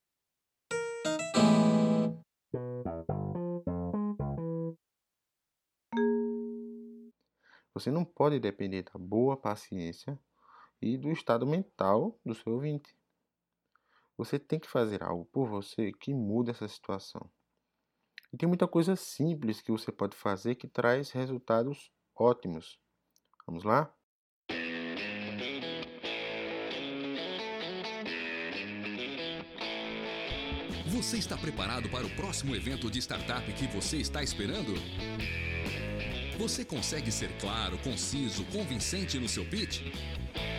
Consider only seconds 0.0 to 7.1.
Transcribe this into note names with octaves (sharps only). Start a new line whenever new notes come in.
A#4
D#4 F5
E5
A2 E3 G#3 B3 E4 G4
B2
E2
G1
F3
F2
G#3
C#2
E3
A#3 G#4